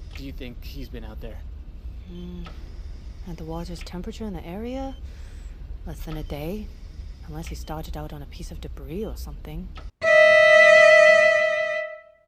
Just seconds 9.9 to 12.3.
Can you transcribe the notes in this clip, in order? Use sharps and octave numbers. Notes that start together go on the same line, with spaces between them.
D#5 E5